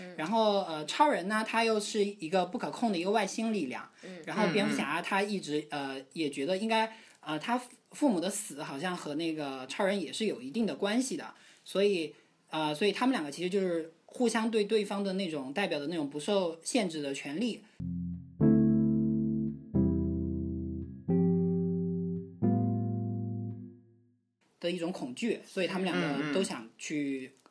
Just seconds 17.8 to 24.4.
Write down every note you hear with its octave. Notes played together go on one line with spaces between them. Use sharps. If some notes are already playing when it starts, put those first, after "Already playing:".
Already playing: F2 C3 F3 C4
D2 D3 A3 C4 E4
E2 C3 G3 C4 E4
G2 F3 C4 G4
A2 G3 B3 F4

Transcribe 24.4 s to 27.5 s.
的一种恐惧，所以他们两个都想去